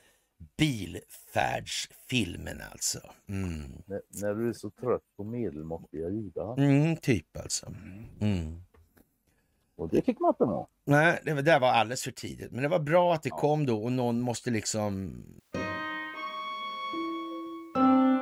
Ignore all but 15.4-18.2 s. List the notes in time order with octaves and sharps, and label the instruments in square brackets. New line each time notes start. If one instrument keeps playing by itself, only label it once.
[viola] D#4 [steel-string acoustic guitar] C5 D#5
[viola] C#6
[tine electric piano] E4
[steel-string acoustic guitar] C4 [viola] D4 [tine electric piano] C5 G5 E6